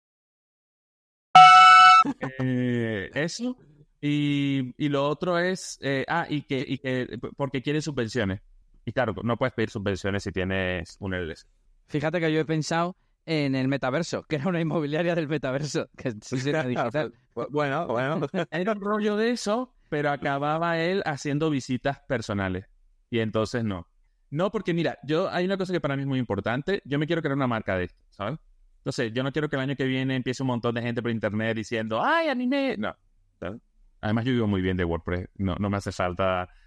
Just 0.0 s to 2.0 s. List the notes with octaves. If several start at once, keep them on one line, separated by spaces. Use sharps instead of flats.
F#5 E6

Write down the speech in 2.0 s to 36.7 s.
Eh, eso. Y, y lo otro es. eh, ah, y que, y que. Porque quieren subvenciones. Y claro, no puedes pedir subvenciones si tienes un LLC. Fíjate que yo he pensado en el metaverso, que era una inmobiliaria del metaverso, que sí sería digital. Bueno, bueno. Era un rollo de eso, pero acababa él haciendo visitas personales. Y entonces no. No, porque mira, yo hay una cosa que para mí es muy importante. Yo me quiero crear una marca de esto, ¿sabes? Entonces, yo no quiero que el año que viene empiece un montón de gente por internet diciendo, ¡ay, anime! No. Además, yo vivo muy bien de WordPress. No, no me hace falta